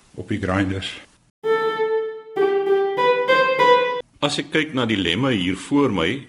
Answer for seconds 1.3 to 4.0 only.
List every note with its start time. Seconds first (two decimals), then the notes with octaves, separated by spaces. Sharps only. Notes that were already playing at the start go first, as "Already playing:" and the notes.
1.45 A4
2.36 G4
2.67 G4
2.97 B4
3.28 C5
3.59 B4